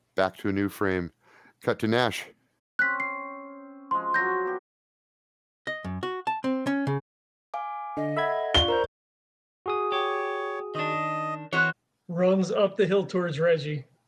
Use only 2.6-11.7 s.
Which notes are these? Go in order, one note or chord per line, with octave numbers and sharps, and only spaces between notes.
C4 C#4 F#6 B6
C7
F3 G#3 C6
F#3 F#4 C6 G6 A#6
B3 G4
D#5
F#2
F#4
A5
C4
C#4
C#3
F5 G#5 D6
D3 D#5
A4 E5 F#5 B5 G#6
F4 D5 C#6 G7
A#4 C5 A#5 G6
F#4 G#4 D#6
G4 C#5
D#3 D4 D#5
E3 C4 F#4 C#5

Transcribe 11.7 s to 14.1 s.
Runs up the hill towards Reggie.